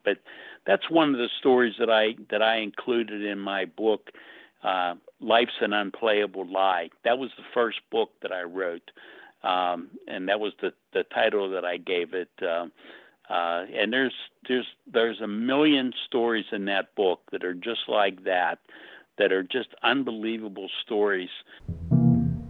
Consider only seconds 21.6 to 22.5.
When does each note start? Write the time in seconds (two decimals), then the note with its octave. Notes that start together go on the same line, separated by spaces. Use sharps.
21.69 E2
21.91 C3 E3 A#3
22.13 E2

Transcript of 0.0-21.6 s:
But that's one of the stories that I that I included in my book, uh, "Life's an Unplayable Lie." That was the first book that I wrote, um, and that was the the title that I gave it. Uh, uh, and there's there's there's a million stories in that book that are just like that, that are just unbelievable stories